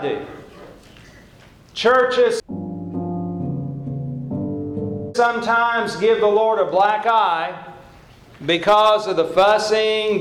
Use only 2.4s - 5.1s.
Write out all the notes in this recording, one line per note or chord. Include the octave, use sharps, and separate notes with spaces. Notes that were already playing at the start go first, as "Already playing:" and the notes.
G2 F3 C#4
G2 F3 C#4
E1 E2 C#3
E1 E2 C#3
A1 G2 D3 A3 D4
A1 G2 D3 A3 D4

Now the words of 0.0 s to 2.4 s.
do. Churches